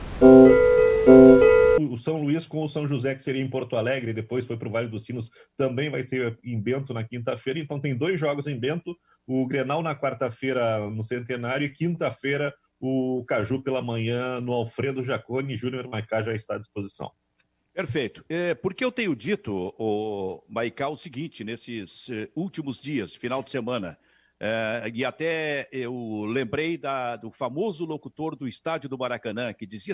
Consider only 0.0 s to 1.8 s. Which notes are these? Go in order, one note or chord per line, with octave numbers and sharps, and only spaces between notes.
C3 B4
A4
B4
A4
C3 B4
B4
A4
B4